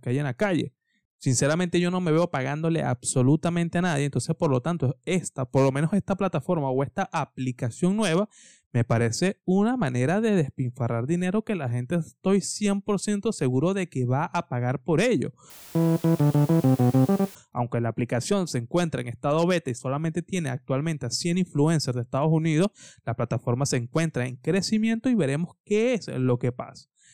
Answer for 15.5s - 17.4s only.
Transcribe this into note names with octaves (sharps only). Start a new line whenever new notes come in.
E3
E3
D3
D3
E3
C3
B2
C3
G3
G3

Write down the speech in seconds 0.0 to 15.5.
que hay en la calle. Sinceramente yo no me veo pagándole absolutamente a nadie, entonces por lo tanto esta, por lo menos esta plataforma o esta aplicación nueva, me parece una manera de despinfarrar dinero que la gente estoy 100% seguro de que va a pagar por ello.